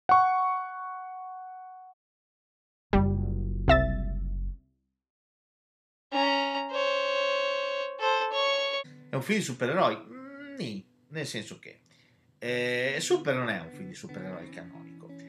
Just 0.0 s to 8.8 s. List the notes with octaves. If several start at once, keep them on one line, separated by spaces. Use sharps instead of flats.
F#5 C#6
F#1 G3 F4
C2 E5 A6
C#4 A#5
C5 C#5
A4 C5
C#5 C#6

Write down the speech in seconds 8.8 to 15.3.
È un film di supereroi? Mm, nel senso che eh, Super non è un film di supereroi canonico,